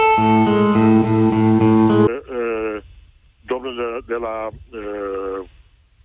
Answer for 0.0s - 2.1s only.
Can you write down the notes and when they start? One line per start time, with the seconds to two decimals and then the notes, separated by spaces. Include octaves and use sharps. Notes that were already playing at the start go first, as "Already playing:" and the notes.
Already playing: A4
0.18 A2
0.47 G#3
0.75 A2
1.04 A2
1.32 A2
1.61 A2
1.90 G#3